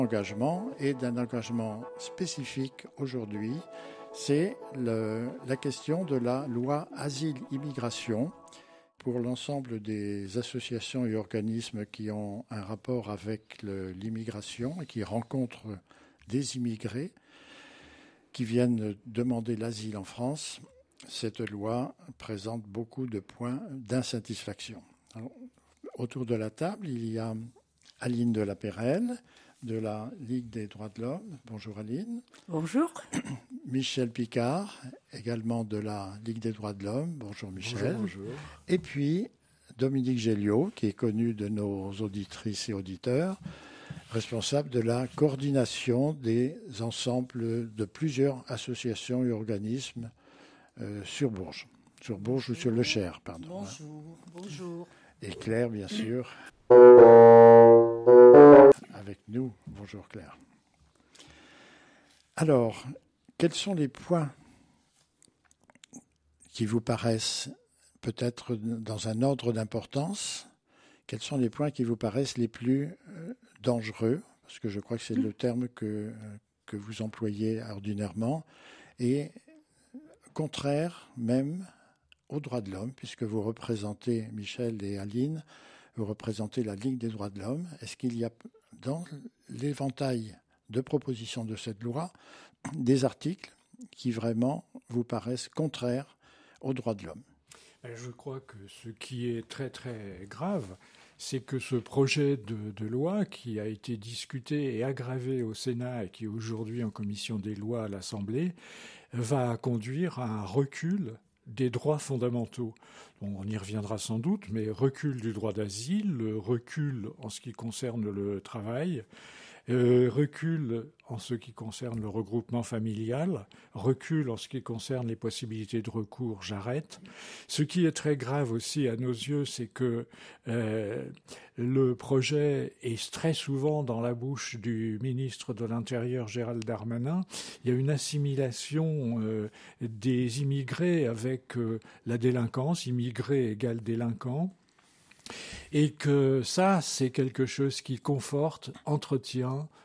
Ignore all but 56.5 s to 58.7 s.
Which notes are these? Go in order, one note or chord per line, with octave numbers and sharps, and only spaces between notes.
B2
A#2
B2
D3
C#3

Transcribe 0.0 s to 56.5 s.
engagement et d'un engagement spécifique aujourd'hui. C'est la question de la loi asile-immigration pour l'ensemble des associations et organismes qui ont un rapport avec l'immigration et qui rencontrent des immigrés qui viennent demander l'asile en France. Cette loi présente beaucoup de points d'insatisfaction. Autour de la table, il y a Aline de la Perrelle de la Ligue des droits de l'homme. Bonjour Aline. Bonjour. Michel Picard, également de la Ligue des droits de l'homme. Bonjour Michel. Et puis Dominique Géliot, qui est connu de nos auditrices et auditeurs, responsable de la coordination des ensembles de plusieurs associations et organismes euh, sur Bourges. Sur Bourges ou sur le Cher, pardon. Bonjour. Bonjour. Et Claire, bien sûr,